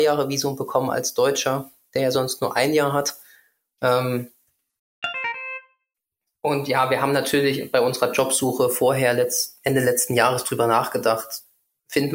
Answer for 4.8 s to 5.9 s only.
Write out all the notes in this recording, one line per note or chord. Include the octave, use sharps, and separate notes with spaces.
F5
C5
A#4
C5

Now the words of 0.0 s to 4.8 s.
Jahre Visum bekommen als Deutscher, der ja sonst nur ein Jahr hat. Ähm,